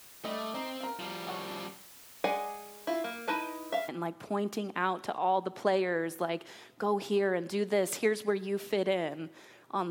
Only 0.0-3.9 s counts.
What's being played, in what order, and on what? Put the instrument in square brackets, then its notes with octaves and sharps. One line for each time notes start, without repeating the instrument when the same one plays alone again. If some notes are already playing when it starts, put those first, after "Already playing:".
[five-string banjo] G3 D4 D#5 [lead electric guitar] A3
[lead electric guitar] C4 [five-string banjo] D#4
[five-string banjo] F4 A#4
[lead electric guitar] F3 G3
[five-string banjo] C#5 F#5 G#5
G#3 G#4 D5 F#5 G#5
E4 F4
A#3
D#4 E4 B4 A5
E5 F5